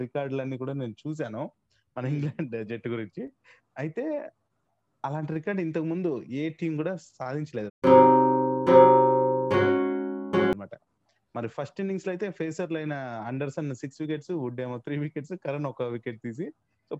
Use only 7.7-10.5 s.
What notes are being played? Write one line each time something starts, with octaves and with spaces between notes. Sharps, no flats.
C3 F#3 C4 D#4
C3 F#3 C4 D#4
G#3 C#4 F#4
G#3 C#4 F#4